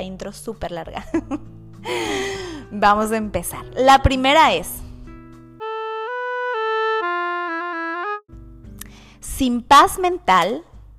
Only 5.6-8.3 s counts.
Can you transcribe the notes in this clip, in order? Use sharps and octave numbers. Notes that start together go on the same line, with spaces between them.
A4
B4
A4
F4
E4
F4
E4
F4
G#4